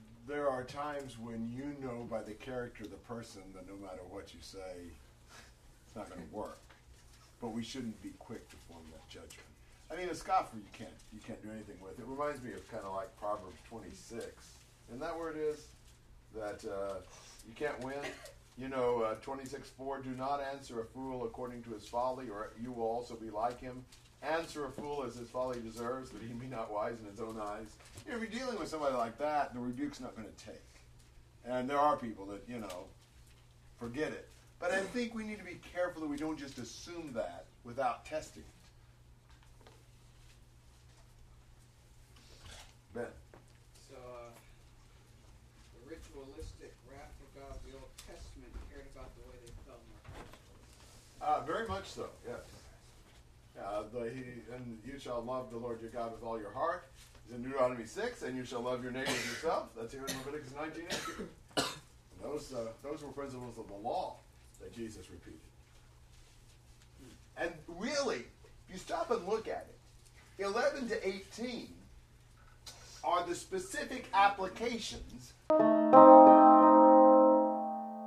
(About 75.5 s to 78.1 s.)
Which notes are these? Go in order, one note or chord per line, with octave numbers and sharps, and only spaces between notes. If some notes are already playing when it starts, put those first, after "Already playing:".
Already playing: D#4 D#5
A3
C4 D#4
A3 D#5 G5
C4 D#4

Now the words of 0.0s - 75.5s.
there are times when you know by the character of the person that no matter what you say, it's not going to work. But we shouldn't be quick to form that judgment. I mean, a scoffer you can't you can't do anything with. It reminds me of kind of like Proverbs 26. Isn't that where it is? That uh, you can't win. You know, uh, 26 4, do not answer a fool according to his folly, or you will also be like him. Answer a fool as his folly deserves, that he be not wise in his own eyes. You know, if you're dealing with somebody like that, the rebuke's not going to take. And there are people that, you know, forget it. But I think we need to be careful that we don't just assume that without testing it. Ben. So, uh, the ritualistic wrath of God the Old Testament cared about the way they felt in their hearts. Uh, very much so, yes. Uh, the, he, and you shall love the Lord your God with all your heart. It's in Deuteronomy 6, and you shall love your neighbor as yourself. That's here in Leviticus 19. those, uh, those were principles of the law that Jesus repeated. And really, if you stop and look at it, 11 to 18 are the specific applications